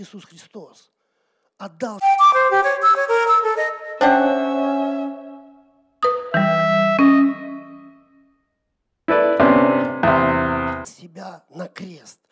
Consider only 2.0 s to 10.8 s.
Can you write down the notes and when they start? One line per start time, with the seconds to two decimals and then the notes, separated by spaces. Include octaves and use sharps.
2.01 G5
2.19 D6
2.34 C5
2.51 G4
2.64 C#5
2.82 E6
2.96 C#5
3.08 A#4
3.28 E6
3.43 A4
3.57 D#5
4.01 C#4 D4 G4 C5 C#5 E5 F#5
6.03 B4 D#6
6.34 E3 G3 E5
6.99 C#4 D#5
9.08 E4 A4 B4 D5
9.40 C3 B3 C#4 D4
10.03 E2 C3